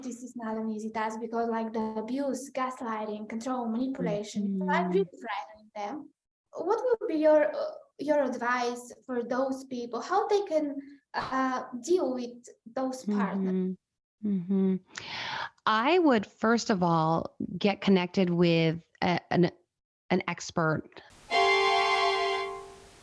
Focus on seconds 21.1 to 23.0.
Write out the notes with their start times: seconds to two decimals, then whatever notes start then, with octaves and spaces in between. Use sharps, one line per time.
21.32 G4 A4 F5 G#5 C6 C#6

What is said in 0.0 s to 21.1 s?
This is not an easy task because, like the abuse, gaslighting, control, manipulation, mm-hmm. I'm really frightening them. What would be your uh, your advice for those people? How they can uh, deal with those partners? Mm-hmm. Mm-hmm. I would first of all get connected with a, an an expert.